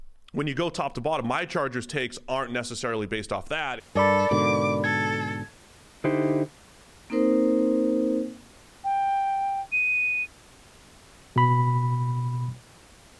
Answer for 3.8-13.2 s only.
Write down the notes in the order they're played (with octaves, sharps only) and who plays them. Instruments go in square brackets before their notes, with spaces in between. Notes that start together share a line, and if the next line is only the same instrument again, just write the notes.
[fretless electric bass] G2 [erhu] A4 [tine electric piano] A#4 D5 B5
[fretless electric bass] G#2 B2 D3 [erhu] D6
[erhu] A4 [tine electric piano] G#6
[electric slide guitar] D3 D#4 E4 G4 C5
[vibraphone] A#3 C4 D#4 A#4 C5
[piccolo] G5
D#7
[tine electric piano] B2 B5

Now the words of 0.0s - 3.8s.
when you go top to bottom, my Chargers takes aren't necessarily based off that.